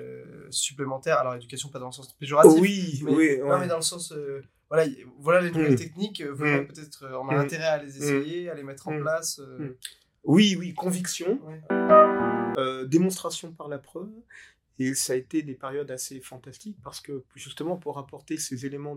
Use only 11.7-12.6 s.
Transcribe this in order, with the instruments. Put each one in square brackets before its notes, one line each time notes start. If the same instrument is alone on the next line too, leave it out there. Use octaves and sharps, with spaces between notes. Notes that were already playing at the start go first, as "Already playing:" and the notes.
Already playing: [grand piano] G3 B3 E4
[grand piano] G3 [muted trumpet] D#5
[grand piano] A#2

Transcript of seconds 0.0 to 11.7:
supplémentaires. Alors éducation pas dans le sens péjoratif. oui, mais, oui. Non, mais dans le sens voilà, voilà les nouvelles mm. techniques, euh, mm. peut-être euh, on a mm. intérêt à les essayer, à les mettre en place. Euh. Oui, oui, conviction,